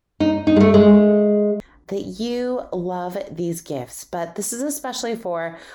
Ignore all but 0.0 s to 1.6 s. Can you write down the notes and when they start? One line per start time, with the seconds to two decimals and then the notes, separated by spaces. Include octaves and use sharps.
0.20 D#4
0.47 D#4
0.56 G#3
0.60 A3
0.74 G#3